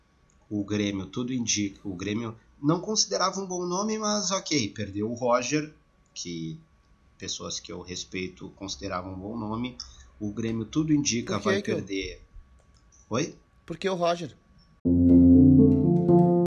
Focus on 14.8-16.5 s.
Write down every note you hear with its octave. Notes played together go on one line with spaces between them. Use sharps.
F2
F2
D3
A3
F3
F3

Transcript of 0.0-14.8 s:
o Grêmio, tudo indica. O Grêmio não considerava um bom nome, mas ok, perdeu o Roger, que pessoas que eu respeito consideravam um bom nome. O Grêmio, tudo indica, vai perder. Eu... Oi? Por que o Roger?